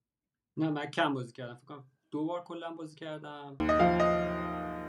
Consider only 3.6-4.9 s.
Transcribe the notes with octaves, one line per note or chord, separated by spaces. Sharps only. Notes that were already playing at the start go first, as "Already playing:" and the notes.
Already playing: D#2
D#5
F3 F5
D#5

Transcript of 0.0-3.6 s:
نه من کم بازی کردم. فکر کنم دو بار کلا بازی کردم.